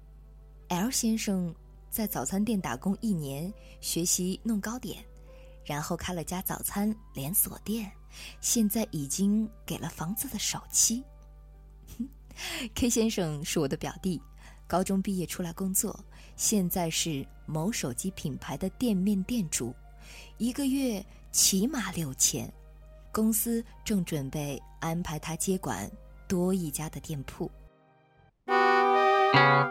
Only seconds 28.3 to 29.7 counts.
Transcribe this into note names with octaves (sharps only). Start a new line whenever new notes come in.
B3 F#4 G4
D#5
C#3 B3 C#4 F5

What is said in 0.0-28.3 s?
L 先生 在早餐店打工一年，学习弄糕点，然后开了家早餐连锁店，现在已经给了房子的首期。K 先生是我的表弟，高中毕业出来工作，现在是某手机品牌的店面店主，一个月起码六千。公司正准备安排他接管多一家的店铺。